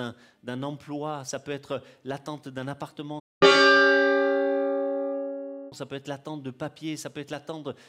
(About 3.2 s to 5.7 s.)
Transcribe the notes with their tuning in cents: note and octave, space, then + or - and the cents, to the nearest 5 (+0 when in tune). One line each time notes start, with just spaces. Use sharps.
C#4 +0 G4 +20 D5 +20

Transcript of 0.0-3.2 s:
d'un, emploi, ça peut être l'attente d'un appartement,